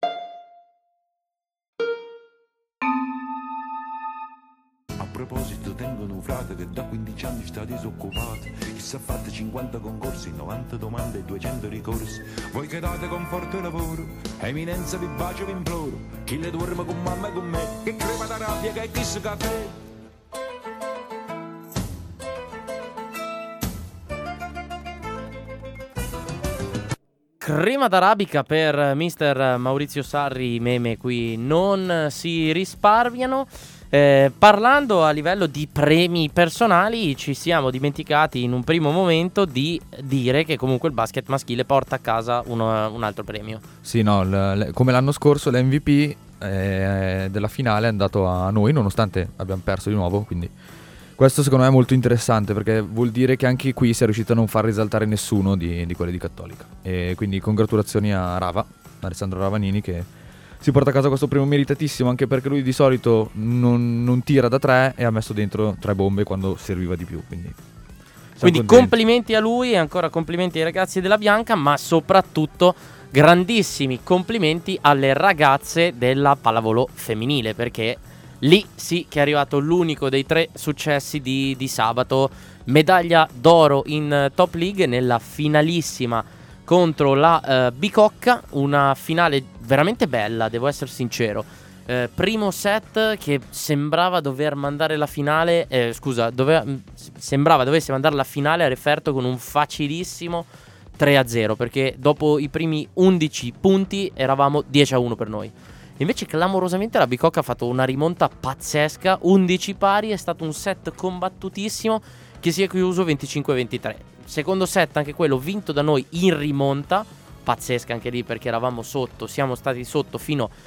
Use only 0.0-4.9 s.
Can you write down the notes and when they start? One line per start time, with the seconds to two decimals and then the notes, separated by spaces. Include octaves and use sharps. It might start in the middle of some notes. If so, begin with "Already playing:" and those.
0.03 F5
1.80 A#4
2.82 B3 C4 A5 D#6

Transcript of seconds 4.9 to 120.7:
A proposito, tengono un frate che da 15 anni sta disoccupato, chi si è fatto 50 concorsi, 90 domande e 200 ricorsi. Voi che date conforto e lavoro, eminenza vi bacio vi imploro, chi le dorme con mamma e con me, che crema da rabbia che è chi si caffè. Crema d'arabica per mister Maurizio Sarri, meme qui non si risparmiano. Eh, parlando a livello di premi personali, ci siamo dimenticati in un primo momento di dire che comunque il basket maschile porta a casa uno- un altro premio. Sì, no, l- l- come l'anno scorso l'MVP eh, della finale è andato a noi, nonostante abbiamo perso di nuovo, quindi questo secondo me è molto interessante perché vuol dire che anche qui si è riuscito a non far risaltare nessuno di, di quelli di Cattolica. E quindi congratulazioni a Rava, Alessandro Ravanini che si porta a casa questo primo meritatissimo anche perché lui di solito non, non tira da tre e ha messo dentro tre bombe quando serviva di più. Quindi, Quindi complimenti a lui e ancora complimenti ai ragazzi della Bianca, ma soprattutto grandissimi complimenti alle ragazze della pallavolo femminile, perché lì sì che è arrivato l'unico dei tre successi di, di sabato, medaglia d'oro in eh, Top League nella finalissima contro la eh, Bicocca, una finale veramente bella, devo essere sincero. Eh, primo set che sembrava dover mandare la finale, eh, scusa, doveva- s- sembrava dovesse mandare la finale a referto con un facilissimo 3-0 perché dopo i primi 11 punti eravamo 10-1 per noi. Invece clamorosamente la Bicocca ha fatto una rimonta pazzesca, 11 pari, è stato un set combattutissimo che si è chiuso 25-23. Secondo set anche quello vinto da noi in rimonta, pazzesca anche lì perché eravamo sotto, siamo stati sotto fino